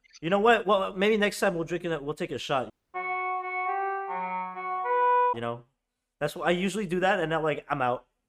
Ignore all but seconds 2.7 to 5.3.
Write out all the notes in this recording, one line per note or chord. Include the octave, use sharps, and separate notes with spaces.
F#4
F#4
G4
F#3
F#4
B4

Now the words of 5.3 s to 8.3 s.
You know, that's what I usually do that, and I'm like, I'm out.